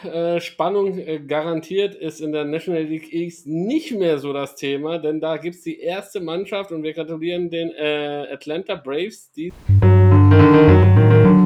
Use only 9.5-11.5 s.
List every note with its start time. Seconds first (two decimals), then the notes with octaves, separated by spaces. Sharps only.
9.69 G2
9.82 G2 F#3
10.11 D3
10.31 D#3
10.39 D3
10.54 D#3
10.67 F#2 F#3
10.82 G2 F#3
10.96 A2 D#3
11.10 D#3
11.25 D3 F#3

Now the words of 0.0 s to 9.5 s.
Äh, Spannung äh, garantiert ist in der National League East nicht mehr so das Thema, denn da gibt es die erste Mannschaft und wir gratulieren den äh, Atlanta Braves, die